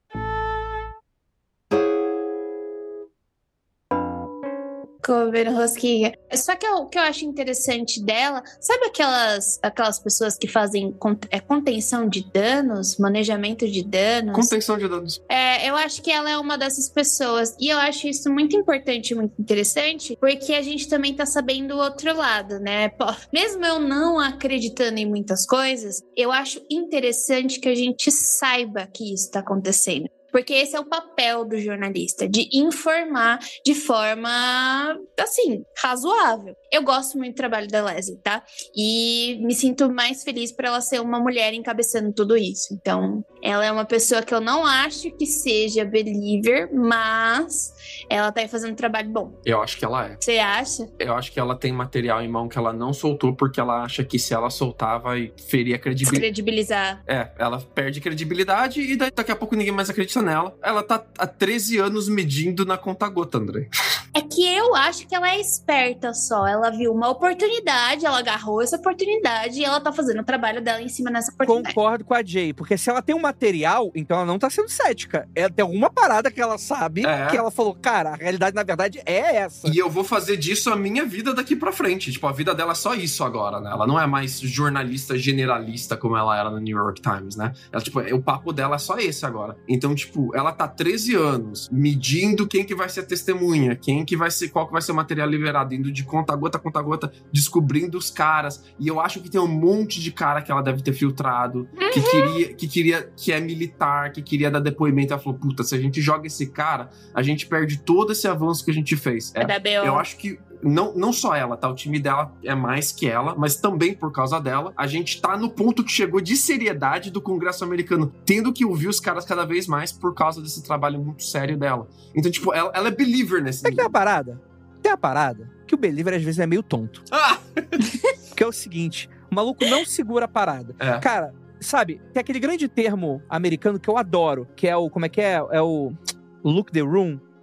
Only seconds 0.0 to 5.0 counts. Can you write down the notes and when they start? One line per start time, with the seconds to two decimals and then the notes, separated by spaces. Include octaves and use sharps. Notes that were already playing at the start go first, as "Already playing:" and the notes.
0.15 A1 A4
1.71 E4 G#4 C5 C#5 F5 F#5
3.91 F2 D4 B4 F5 B5
4.43 C#4 C5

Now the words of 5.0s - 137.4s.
Comendo rosquinha. Só que o que eu acho interessante dela, sabe aquelas, aquelas pessoas que fazem é, contenção de danos, manejamento de danos? Contenção de danos. É, eu acho que ela é uma dessas pessoas. E eu acho isso muito importante, muito interessante, porque a gente também tá sabendo o outro lado, né? Pô, mesmo eu não acreditando em muitas coisas, eu acho interessante que a gente saiba que isso tá acontecendo. Porque esse é o papel do jornalista, de informar de forma, assim, razoável. Eu gosto muito do trabalho da Leslie, tá? E me sinto mais feliz por ela ser uma mulher encabeçando tudo isso. Então, ela é uma pessoa que eu não acho que seja believer, mas ela tá aí fazendo um trabalho bom. Eu acho que ela é. Você acha? Eu acho que ela tem material em mão que ela não soltou porque ela acha que se ela soltar vai ferir a credibilidade. Credibilizar. É, ela perde credibilidade e daqui a pouco ninguém mais acredita nela. Ela tá há 13 anos medindo na conta gota, André. É que eu acho que ela é esperta só. Ela viu uma oportunidade, ela agarrou essa oportunidade e ela tá fazendo o trabalho dela em cima nessa oportunidade. Concordo com a Jay, porque se ela tem um material, então ela não tá sendo cética. Ela tem alguma parada que ela sabe É. que ela falou, cara, a realidade na verdade é essa. E eu vou fazer disso a minha vida daqui pra frente. Tipo, a vida dela é só isso agora, né? Ela não é mais jornalista generalista como ela era no New York Times, né? Ela, tipo, o papo dela é só esse agora. Então, tipo, ela tá 13 anos medindo quem que vai ser a testemunha, quem que vai ser, qual que vai ser o material liberado, indo de conta a gota, conta a gota, descobrindo os caras. E eu acho que tem um monte de cara que ela deve ter filtrado, que queria, que queria, que é militar, que queria dar depoimento. Ela falou, puta, se a gente joga esse cara, a gente perde todo esse avanço que a gente fez. É, da BO. eu acho que não, não só ela, tá? O time dela é mais que ela, mas também por causa dela, a gente tá no ponto que chegou de seriedade do Congresso americano, tendo que ouvir os caras cada vez mais por causa desse trabalho muito sério dela. Então, tipo, ela, ela é believer nesse É que tem uma nível. parada. Tem uma parada que o Believer às vezes é meio tonto. Ah! Que é o seguinte: o maluco não segura a parada. É. Cara, sabe, tem aquele grande termo americano que eu adoro, que é o. Como é que é? É o. Look the room.